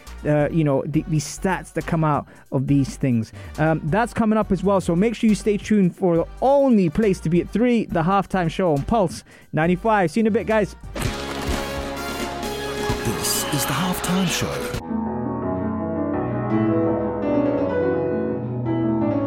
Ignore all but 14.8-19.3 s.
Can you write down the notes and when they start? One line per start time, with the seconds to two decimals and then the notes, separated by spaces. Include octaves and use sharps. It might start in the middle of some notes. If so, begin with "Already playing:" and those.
Already playing: E2
14.89 A3
15.06 B2
15.25 C#4
15.42 F#2
15.60 A3
15.78 E3
15.96 D4
16.14 B1
16.32 G#3
16.50 A2 E4
16.68 B3
16.86 C#2
17.04 G#3
17.22 B2 D4
17.34 C#4
17.40 B3
17.46 C#4
17.57 F#2 C#4
17.69 B4
17.76 E3
17.82 F#4
17.93 C#3
18.11 A3
18.29 E1
18.48 B2
18.65 E2 E4
18.84 A3
19.01 A1 D4
19.11 C#4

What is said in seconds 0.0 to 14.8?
uh, you know, the, these stats that come out of these things. Um, that's coming up as well. So make sure you stay tuned for the only place to be at 3, the halftime show on Pulse 95. See you in a bit, guys. This is the Halftime Show